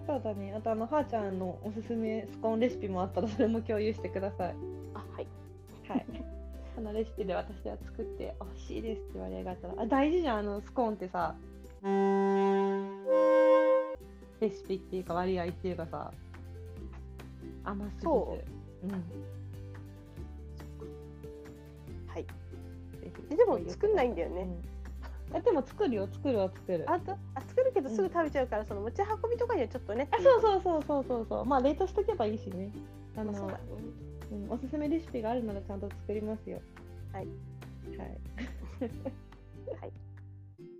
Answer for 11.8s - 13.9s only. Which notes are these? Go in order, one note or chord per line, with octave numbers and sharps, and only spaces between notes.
G3
D#4 C5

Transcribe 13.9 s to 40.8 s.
レシピっていうか割合っていうかさ。甘すぎう。ん。はい。えでも作んないんだよね。うんえでも作るよ作るは作る。あとあ作るけどすぐ食べちゃうから、その持ち運びとかにはちょっとねあそうそうそうそうそう。そうまあ冷凍しとけばいいしね。あのまあそううん、おすすめレシピがあるならちゃんと作りますよ。はい。はい。はい。